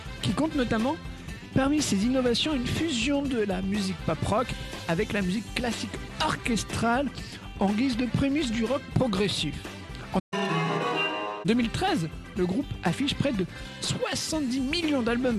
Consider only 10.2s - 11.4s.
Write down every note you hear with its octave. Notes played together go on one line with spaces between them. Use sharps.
F#3
D#3 F#4 G#4
C3 G3 A#3
A#3 F#4 B4
D#4 G4
G#2